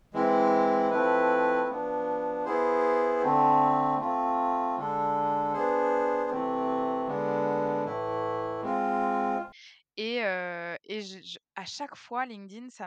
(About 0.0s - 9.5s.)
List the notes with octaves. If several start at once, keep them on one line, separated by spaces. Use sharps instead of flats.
E3 G#3 C4 E4
F3 A3 C4 E4 B4
F3 B3 D4
B3 E4 G#4 C5
D3 A3 C4
A3 C4 F4
D3 G#3 D4 A4
B3 D4 G#4 C5
C3 E3 A3 C4
D3 G#3 B3 D4
A2 E3 A3 E4
G#3 C4 F4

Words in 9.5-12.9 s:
Et, à chaque fois, LinkedIn, ça